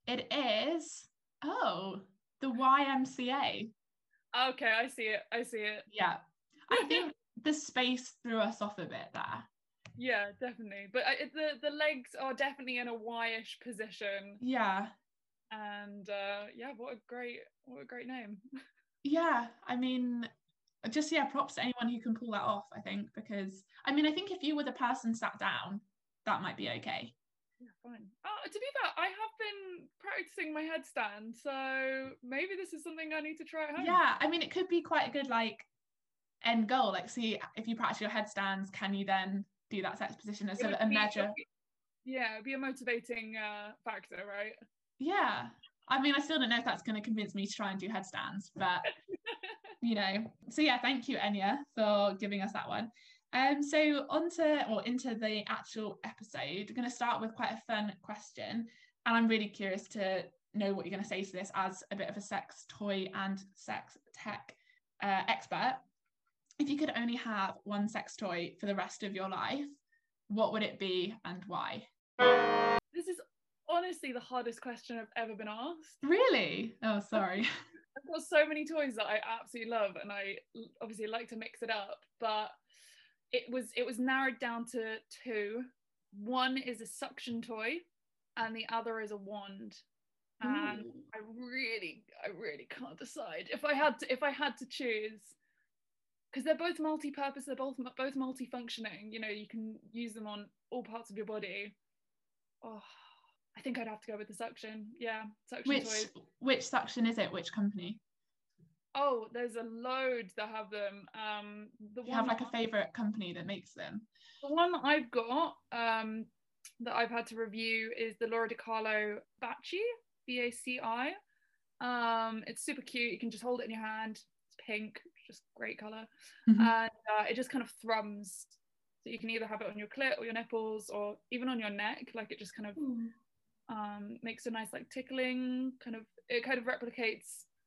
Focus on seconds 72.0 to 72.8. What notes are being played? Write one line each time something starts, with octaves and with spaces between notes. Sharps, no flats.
G#2 D#3 A#3 B3